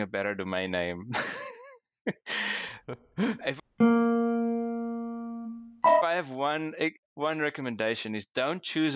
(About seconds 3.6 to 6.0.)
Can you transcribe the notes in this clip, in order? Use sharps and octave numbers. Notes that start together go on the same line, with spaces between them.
A#3
D#5 E5 B5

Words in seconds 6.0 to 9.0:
I have one one recommendation is don't choose